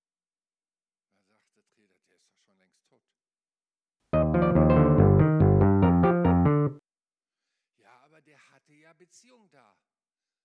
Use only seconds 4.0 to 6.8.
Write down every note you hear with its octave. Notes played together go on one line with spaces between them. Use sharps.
D#2 D#5
F3
D5
D#2
C5
D3
G1
D#3
G1
G2
F2 A#4
F3 G4
F2 A#4
D3